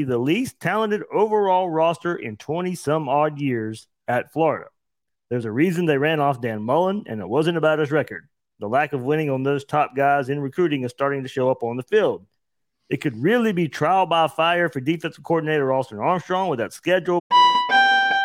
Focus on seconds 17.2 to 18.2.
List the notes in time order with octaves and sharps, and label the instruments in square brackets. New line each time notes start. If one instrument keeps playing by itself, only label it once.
[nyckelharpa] B5
G5